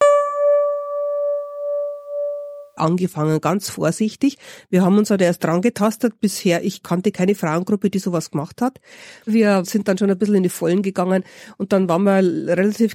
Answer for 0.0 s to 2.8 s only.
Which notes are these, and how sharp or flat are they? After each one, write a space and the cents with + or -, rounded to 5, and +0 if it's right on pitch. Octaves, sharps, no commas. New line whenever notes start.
D5 -25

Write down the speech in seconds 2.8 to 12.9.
angefangen, ganz vorsichtig. Wir haben uns halt erst dran getastet. Bisher, ich kannte keine Frauengruppe, die sowas gemacht hat. Wir sind dann schon ein bisschen in die Vollen gegangen und dann waren wir relativ